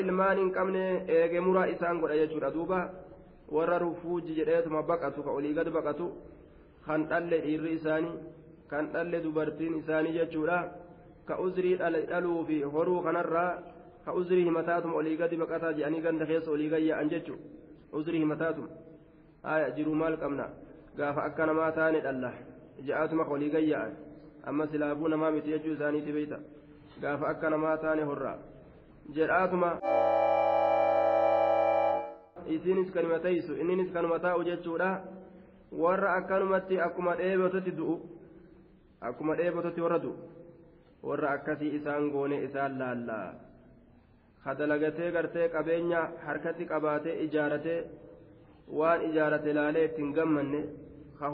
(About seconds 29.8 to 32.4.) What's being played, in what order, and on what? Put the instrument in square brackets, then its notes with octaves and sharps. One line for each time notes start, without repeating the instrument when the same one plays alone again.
[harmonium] F#2 C#4 E4 D5 G5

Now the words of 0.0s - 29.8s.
ilmaan hin qabne eege muraa isaan godha jechuudha duuba warra rufuuji jedheetuma baqatu ka olii gad baqatu kan dhalle dhiirri isaanii kan dhalle dubartiin isaanii jechuudha ka uzrii dhaluu fi horuu kanarraa ka uzrii himataatum olii gadi baqataa jedhanii ganda keessa olii gayya'an jechuun uzrii himataatum haya jiruu maal qabna gaafa akka namaa taane dhalla ja'aatuma ka olii gayya'an amma silaafuu namaa miti jechuu isaaniiti beeyta gaafa akka namaa taane horraa jedhaatuma